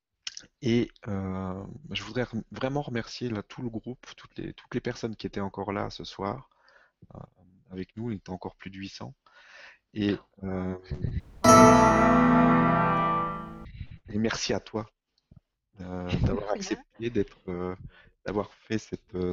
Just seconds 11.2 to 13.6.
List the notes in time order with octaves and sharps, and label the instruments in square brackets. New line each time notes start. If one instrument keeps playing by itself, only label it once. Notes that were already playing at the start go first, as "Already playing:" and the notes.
[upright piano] B1 [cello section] E3 A3 [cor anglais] G3 [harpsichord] E4 A4